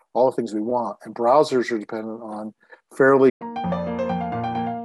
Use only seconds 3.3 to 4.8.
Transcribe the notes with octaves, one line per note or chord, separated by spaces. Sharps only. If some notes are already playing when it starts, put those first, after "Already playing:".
A#3 A#5
G5
F2
D5
A#3
C5
F2 G5
F5
A#2 F5
G5
A#3 G5
F5